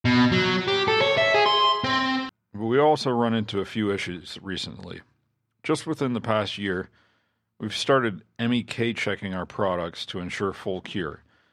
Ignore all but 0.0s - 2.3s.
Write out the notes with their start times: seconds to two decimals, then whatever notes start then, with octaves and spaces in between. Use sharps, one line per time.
0.05 B2
0.32 F#3
0.68 G4
0.88 A4
1.02 C#5
1.18 E5
1.34 G#4
1.46 C6
1.84 C4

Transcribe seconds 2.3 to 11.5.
but we also run into a few issues recently. Just within the past year, we've started MEK checking our products to ensure full cure.